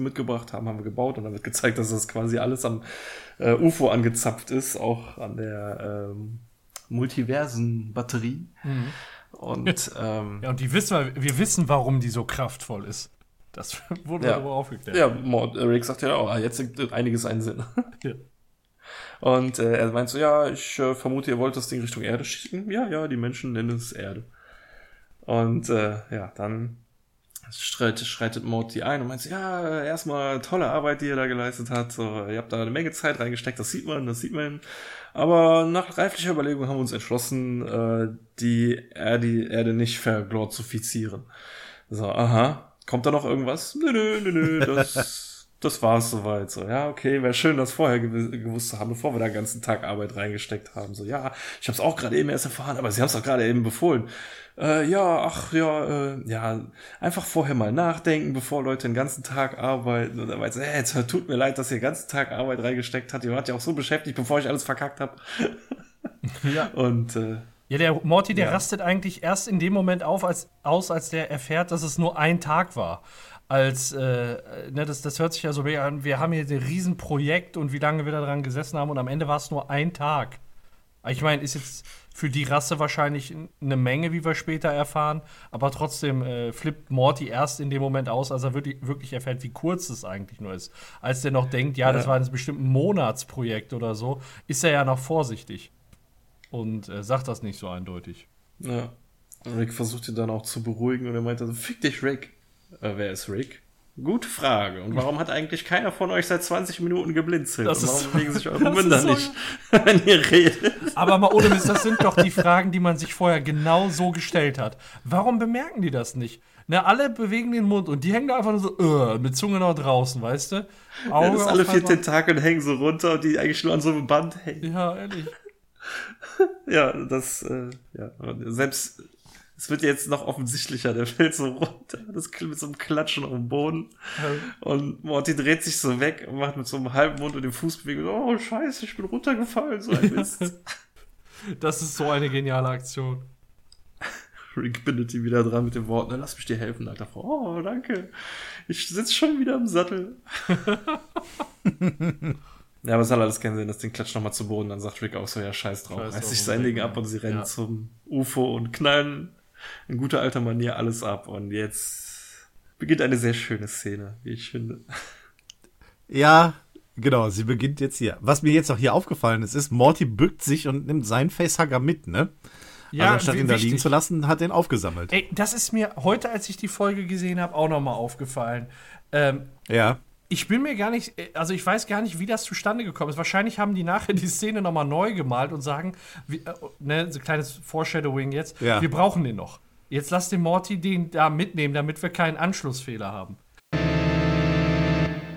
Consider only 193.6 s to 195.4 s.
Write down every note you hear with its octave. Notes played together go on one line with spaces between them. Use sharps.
D2 C3 D#3 E3 A4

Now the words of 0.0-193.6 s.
mitgebracht haben, haben wir gebaut und wird gezeigt, dass das quasi alles am äh, UFO angezapft ist, auch an der ähm, Multiversen-Batterie. Mhm. Und ähm, Ja, und die wissen wir, wir wissen, warum die so kraftvoll ist. Das wurde Ja. darüber aufgeklärt. Ja, Mord, äh, Rick sagt ja, oh, jetzt ergibt einiges einen Sinn. Ja. Und äh, er meint so, ja, ich äh, vermute, ihr wollt das Ding Richtung Erde schicken. Ja, ja, die Menschen nennen es Erde. Und äh, ja, dann schreitet, schreitet Morty ein und meint ja, erstmal tolle Arbeit, die ihr da geleistet habt. So, ihr habt da eine Menge Zeit reingesteckt, das sieht man, das sieht man. Aber nach reiflicher Überlegung haben wir uns entschlossen, äh, die Erde, die Erde nicht verglorifizieren. So, aha. Kommt da noch irgendwas? Nö, nö, nö, nö, das, das war's soweit. So, ja, okay, wäre schön, das vorher gew gewusst zu haben, bevor wir da den ganzen Tag Arbeit reingesteckt haben. So, ja, ich habe es auch gerade eben erst erfahren, aber sie haben es doch gerade eben befohlen. Äh, ja, ach ja, äh, ja, einfach vorher mal nachdenken, bevor Leute den ganzen Tag arbeiten. Und dann sie, hey, jetzt tut mir leid, dass ihr den ganzen Tag Arbeit reingesteckt habt. Ihr wart ja auch so beschäftigt, bevor ich alles verkackt habe. Ja. Und äh, Ja, der Morty, der Ja. rastet eigentlich erst in dem Moment auf, als, aus, als der erfährt, dass es nur ein Tag war. Als, äh, ne, das, das hört sich ja so mega an, wir haben hier ein Riesenprojekt und wie lange wir da dran gesessen haben und am Ende war es nur ein Tag. Ich meine, ist jetzt für die Rasse wahrscheinlich eine Menge, wie wir später erfahren, aber trotzdem äh, flippt Morty erst in dem Moment aus, als er wirklich, wirklich erfährt, wie kurz es eigentlich nur ist. Als der noch denkt, ja, das war ein bestimmtes Monatsprojekt oder so, ist er ja noch vorsichtig und äh, sagt das nicht so eindeutig. Ja. Rick versucht ihn dann auch zu beruhigen und er meinte, so, fick dich, Rick. Äh, wer ist Rick? Gute Frage. Und warum hat eigentlich keiner von euch seit 20 Minuten geblinzelt? Das und ist warum bewegen sich eure Münder ist so- nicht, wenn ihr redet? Aber mal ohne Mist, das sind doch die Fragen, die man sich vorher genau so gestellt hat. Warum bemerken die das nicht? Ne, alle bewegen den Mund und die hängen da einfach nur so äh, mit Zunge noch draußen, weißt du? Ja, das alle vier Tentakeln hängen so runter und die eigentlich nur an so einem Band hängen. Ja, ehrlich. Ja, das, äh, ja. Und selbst, es wird jetzt noch offensichtlicher, der fällt so runter, das mit so einem Klatschen auf dem Boden. Und Morty dreht sich so weg und macht mit so einem halben Mund und dem Fußbewegung, oh scheiße, ich bin runtergefallen, so ein Mist. Das ist so eine geniale Aktion. Rick bindet die wieder dran mit den Worten, "Na, lass mich dir helfen, alter Frau. Oh, danke. Ich sitz schon wieder im Sattel. ja, aber es hat alles keinen Sinn. Das Ding klatscht nochmal zu Boden. Dann sagt Rick auch so, ja, scheiß drauf. Scheiß Reißt sich sein Ding ja. ab und sie rennen Ja. zum UFO und knallen in guter alter Manier alles ab. Und jetzt beginnt eine sehr schöne Szene, wie ich finde. Ja, genau, sie beginnt jetzt hier. Was mir jetzt auch hier aufgefallen ist, ist, Morty bückt sich und nimmt seinen Facehugger mit, ne? Ja, also anstatt ihn da liegen zu lassen, hat er ihn aufgesammelt. Ey, das ist mir heute, als ich die Folge gesehen habe, auch noch mal aufgefallen. Ähm, Ja. Ich bin mir gar nicht, äh, also ich weiß gar nicht, wie das zustande gekommen ist. Wahrscheinlich haben die nachher die Szene nochmal neu gemalt und sagen, wie, äh, ne, so ein kleines Foreshadowing jetzt, Ja. wir brauchen den noch. Jetzt lass den Morty den da mitnehmen, damit wir keinen Anschlussfehler haben.